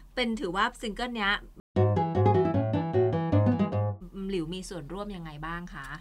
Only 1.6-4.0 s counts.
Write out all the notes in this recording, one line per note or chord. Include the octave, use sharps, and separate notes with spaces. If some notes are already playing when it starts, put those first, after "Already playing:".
G#2 F#4
E3 G#4
G#2 F#4
G#4
E3 F#4
E4
A2 C#4
E3 D4
A2 F#4
E3
G#2 D4
B3
E3
G#3
G#2 G#3